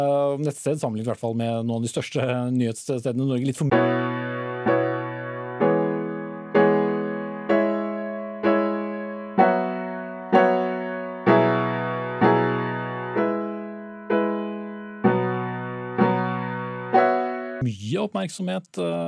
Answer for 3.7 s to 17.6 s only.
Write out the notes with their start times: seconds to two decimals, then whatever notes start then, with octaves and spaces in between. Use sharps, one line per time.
3.71 B2 B3 E4 C#5
4.66 B2 B3 E4 C#5
5.60 E3 G#3 B3 G#4 C#5
6.54 E3 G#3 B3 G#4 C#5
7.49 G#3 E4 C#5 E5
8.43 G#3 E4 C#5 E5
9.38 F#3 B3 F#4 C#5 E5
10.32 F#3 B3 F#4 C#5 E5
11.26 B2 F#3 E4 G#4 E5
12.21 B2 F#3 E4 G#4 E5
13.15 G#3 E4 B4 E5
14.10 G#3 E4 B4 E5
15.04 B2 F#3 B3
15.98 B2 F#3 B3
16.93 B3 F#4 C#5 E5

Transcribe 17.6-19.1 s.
mye oppmerksomhet